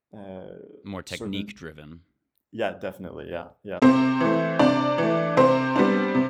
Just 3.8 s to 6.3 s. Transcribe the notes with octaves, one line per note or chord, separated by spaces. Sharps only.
C3 C4 C5
E3 A3
C3 D4 D5
E3 A3
C3 C4 C5
G3 B3 D4
C3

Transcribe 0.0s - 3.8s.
uh, more technique certain, driven. Yeah, definitely. Yeah, yeah.